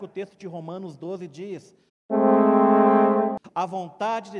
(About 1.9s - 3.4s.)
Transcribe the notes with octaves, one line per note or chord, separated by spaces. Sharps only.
G#3 A3 C4